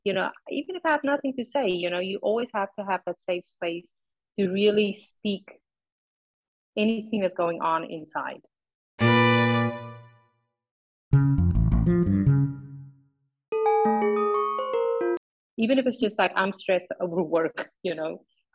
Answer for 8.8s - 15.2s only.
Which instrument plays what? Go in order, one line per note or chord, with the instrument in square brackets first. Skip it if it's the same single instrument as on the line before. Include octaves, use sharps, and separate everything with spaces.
[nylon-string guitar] A#2 [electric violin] B4 D5
[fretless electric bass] C#3
F2
A1
A1
F3
G2
C#3
[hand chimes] A4
G#5
A3
G#4
D#6
C#6
C5
A#4
F4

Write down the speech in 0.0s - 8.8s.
you know, even if I have nothing to say, you know, you always have to have that safe space to really speak anything that's going on inside.